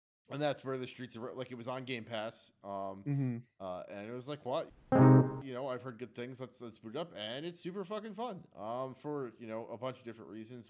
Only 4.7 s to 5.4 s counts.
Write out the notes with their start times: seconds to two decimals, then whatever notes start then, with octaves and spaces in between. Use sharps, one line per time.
4.92 C4
4.95 G#3
4.98 C3
5.02 D#4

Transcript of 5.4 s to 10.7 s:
You know, I've heard good things. Let's let's boot it up, and it's super fucking fun. Um, for you know a bunch of different reasons.